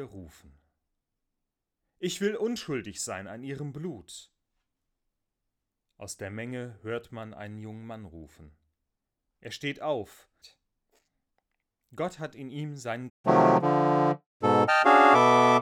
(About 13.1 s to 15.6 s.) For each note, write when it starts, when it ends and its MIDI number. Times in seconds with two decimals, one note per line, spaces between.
13.27 13.57 48
13.27 13.57 51
13.27 13.57 53
13.27 13.57 54
13.27 13.57 57
13.62 14.11 50
13.62 14.11 53
14.43 14.64 44
14.43 14.64 47
14.43 14.64 69
14.68 14.82 75
14.68 14.82 79
14.68 14.82 81
14.68 14.82 89
14.85 15.14 61
14.85 15.14 62
14.85 15.14 66
14.85 15.14 68
14.85 15.14 77
15.14 15.57 47
15.14 15.57 59
15.14 15.57 69
15.14 15.57 76
15.14 15.57 86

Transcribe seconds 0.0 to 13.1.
Rufen. Ich will unschuldig sein an ihrem Blut. Aus der Menge hört man einen jungen Mann rufen. Er steht auf. Gott hat in ihm seinen